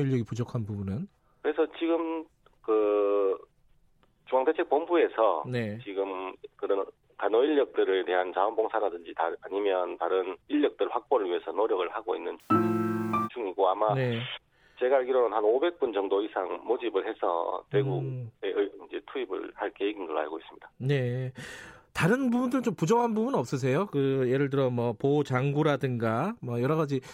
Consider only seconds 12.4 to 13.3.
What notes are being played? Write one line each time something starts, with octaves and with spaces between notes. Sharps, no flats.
A2 F3 E6
D6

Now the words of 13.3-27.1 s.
중이고 아마 네. 제가 알기로는 한 500분 정도 이상 모집을 해서 대구에 음. 이제 투입을 할 계획인 걸로 알고 있습니다. 네. 다른 부분들 좀 부족한 부분 없으세요? 그 예를 들어 뭐 보호 장구라든가 뭐 여러 가지